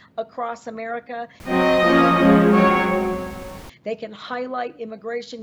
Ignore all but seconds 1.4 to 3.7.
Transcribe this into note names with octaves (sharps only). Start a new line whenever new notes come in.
F#3 C4 D#5
F3 A#3 C#4
F3 G#3 C#4
F#3 C4 C#5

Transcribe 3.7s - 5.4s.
They can highlight immigration.